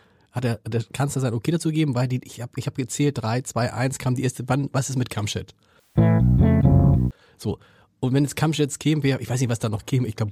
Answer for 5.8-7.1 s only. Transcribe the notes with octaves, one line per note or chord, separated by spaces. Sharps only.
A2 E3
B1
F2 C#3 G3 A3
F#1 C2 F2 C#3
B1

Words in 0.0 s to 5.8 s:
hat der, der Kanzler sein Okay dazu gegeben, weil die, ich habe ich hab gezählt, drei, zwei, eins kam die erste, wann, was ist mit Kamschet?